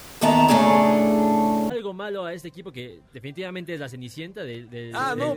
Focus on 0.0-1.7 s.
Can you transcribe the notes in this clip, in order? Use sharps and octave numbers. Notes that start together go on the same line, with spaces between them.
E2 D#3 B3 E5 A5 A#5
A2 C#3 A3 D4 G#4 A4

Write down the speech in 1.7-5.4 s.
algo malo a este equipo que definitivamente es la cenicienta del, del- ah, del no,